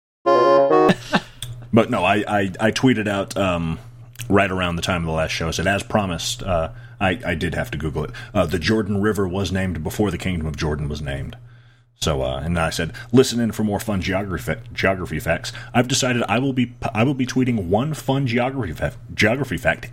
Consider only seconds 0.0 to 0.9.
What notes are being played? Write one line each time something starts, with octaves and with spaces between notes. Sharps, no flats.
C#3 F4
B2
C#3
D#3 F#4